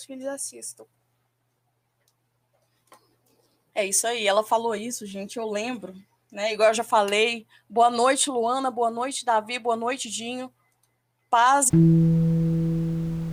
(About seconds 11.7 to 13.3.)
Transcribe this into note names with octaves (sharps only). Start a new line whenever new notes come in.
E3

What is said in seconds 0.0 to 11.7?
filhos assistam. É isso aí, ela falou isso, gente, eu lembro, né? Igual eu já falei. Boa noite, Luana, boa noite, Davi, boa noite, Dinho. Paz